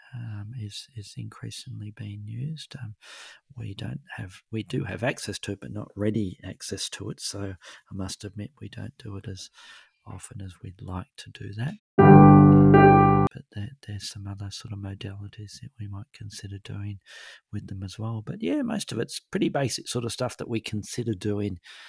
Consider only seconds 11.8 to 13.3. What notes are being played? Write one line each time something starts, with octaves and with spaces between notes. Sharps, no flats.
G1 G2 D3 G4
G4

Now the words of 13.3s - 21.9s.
But there, there's some other sort of modalities that we might consider doing with them as well. But yeah, most of it's pretty basic sort of stuff that we consider doing